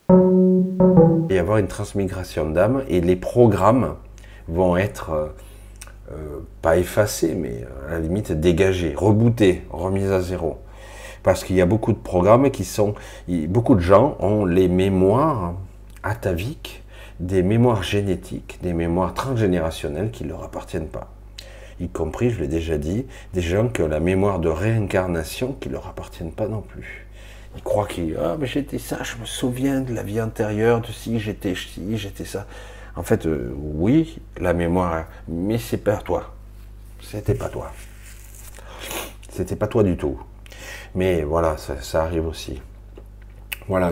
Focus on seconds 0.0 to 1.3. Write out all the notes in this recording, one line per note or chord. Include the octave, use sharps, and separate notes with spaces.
F#3
F#3
E3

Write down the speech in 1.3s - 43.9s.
y avoir une transmigration d'âmes et les programmes vont être euh, pas effacé, mais à la limite dégagé, rebooté, remis à zéro. Parce qu'il y a beaucoup de programmes qui sont, beaucoup de gens ont les mémoires ataviques, des mémoires génétiques, des mémoires transgénérationnelles qui ne leur appartiennent pas. Y compris, je l'ai déjà dit, des gens qui ont la mémoire de réincarnation qui ne leur appartiennent pas non plus. Ils croient qu'ils, ah, mais j'étais ça, je me souviens de la vie antérieure, de si j'étais ci, j'étais ça. En fait, euh, oui, la mémoire, mais c'est pas toi. C'était pas toi. C'était pas toi du tout. Mais voilà, ça, arrive aussi. Voilà,